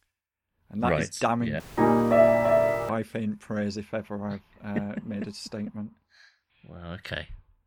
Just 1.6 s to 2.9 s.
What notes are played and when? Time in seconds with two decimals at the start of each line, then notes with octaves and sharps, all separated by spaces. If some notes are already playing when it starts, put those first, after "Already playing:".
1.77 A#2 G3 A#3 D#4 G#5 A#5
2.11 D5 E5
2.45 D5 E5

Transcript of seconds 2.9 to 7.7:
by faint praise if ever I've uh, made a statement. Well, okay.